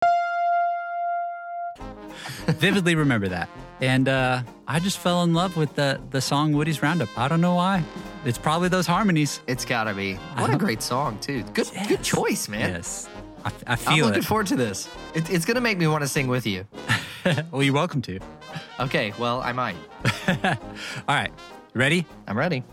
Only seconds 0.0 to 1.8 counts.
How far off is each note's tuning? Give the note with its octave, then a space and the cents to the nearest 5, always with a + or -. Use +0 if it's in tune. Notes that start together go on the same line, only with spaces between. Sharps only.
F5 -10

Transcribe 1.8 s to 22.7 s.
Vividly remember that. And uh, I just fell in love with the, the song Woody's Roundup. I don't know why. It's probably those harmonies. It's gotta be. What a great song, too. Good, good choice, man. Yes. I, I I'm looking it. forward to this. It, it's gonna make me want to sing with you. well, you're welcome to. Okay, well, I might. All right. Ready? I'm ready.